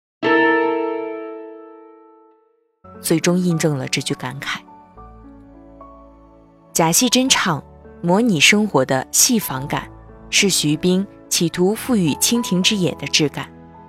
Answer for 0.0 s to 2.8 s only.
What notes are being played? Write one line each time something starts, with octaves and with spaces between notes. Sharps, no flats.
E4 A4 A#4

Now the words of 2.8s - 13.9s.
最终印证了这句感慨。假戏真唱，模拟生活的戏仿感，是徐冰。企图赋予《蜻蜓之眼》的质感，